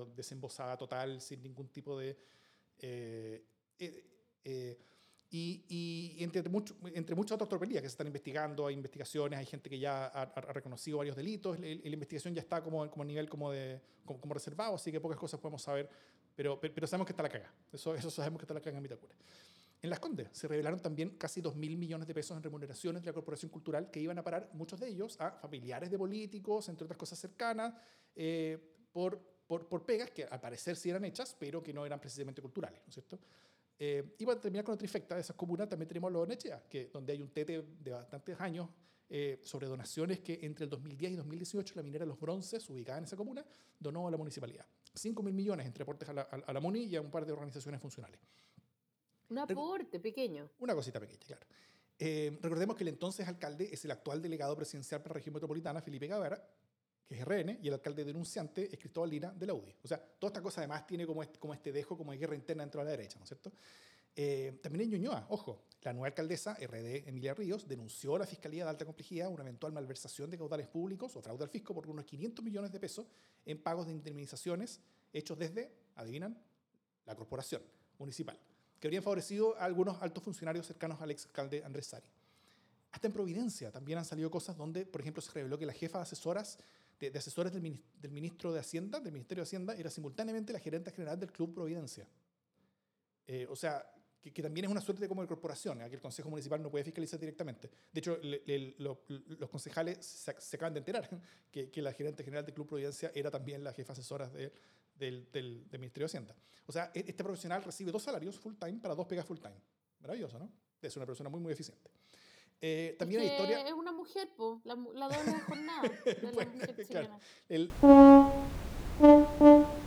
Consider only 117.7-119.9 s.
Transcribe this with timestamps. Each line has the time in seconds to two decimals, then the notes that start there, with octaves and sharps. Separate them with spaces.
117.84 C#4
119.01 D4
119.41 D4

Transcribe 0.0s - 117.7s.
desembosada total, sin ningún tipo de... Eh, eh, eh, y, y, entre, mucho, entre muchas otras tropelías que se están investigando, hay investigaciones, hay gente que ya ha, reconocido varios delitos, la, investigación ya está como, como a nivel como, de, como, reservado, así que pocas cosas podemos saber, pero, pero, sabemos que está la caga. Eso, eso sabemos que está la caga en Vitacura. En Las Condes se revelaron también casi 2.000 millones de pesos en remuneraciones de la Corporación Cultural que iban a parar, muchos de ellos, a familiares de políticos, entre otras cosas cercanas, eh, por, por, por, pegas que al parecer sí eran hechas, pero que no eran precisamente culturales, ¿no es cierto? Eh, y para terminar con otra trifecta de esas comunas, también tenemos los Onechea, que donde hay un tete de bastantes años eh, sobre donaciones que entre el 2010 y 2018 la minera Los Bronces, ubicada en esa comuna, donó a la municipalidad. 5.000 millones entre aportes a la, a la MUNI y a un par de organizaciones funcionales. Un aporte pequeño. Una cosita pequeña, claro. Eh, recordemos que el entonces alcalde es el actual delegado presidencial para la región metropolitana, Felipe Gavara, que es RN, y el alcalde denunciante es Cristóbal Lina de la UDI. O sea, toda esta cosa además tiene como este, como este dejo como de guerra interna dentro de la derecha, ¿no es cierto? Eh, también en Ñuñoa, ojo, la nueva alcaldesa, RD Emilia Ríos, denunció a la Fiscalía de Alta Complejidad una eventual malversación de caudales públicos o fraude al fisco por unos 500 millones de pesos en pagos de indemnizaciones hechos desde, adivinan, la corporación municipal que habrían favorecido a algunos altos funcionarios cercanos al exalcalde Andrés Sari. Hasta en Providencia también han salido cosas donde, por ejemplo, se reveló que la jefa de asesoras de, asesores del, ministro de Hacienda, del Ministerio de Hacienda, era simultáneamente la gerente general del Club Providencia. Eh, o sea, que, también es una suerte de como de corporación, aquí el Consejo Municipal no puede fiscalizar directamente. De hecho, los concejales se, acaban de enterar que, que, la gerente general del Club Providencia era también la jefa asesora de, del, del, Ministerio de Hacienda. O sea, e, este profesional recibe dos salarios full time para dos pegas full time. Maravilloso, ¿no? Es una persona muy, muy eficiente. Eh, también es hay historia. Es una mujer, po, la, la doble jornada de la mujer claro, el,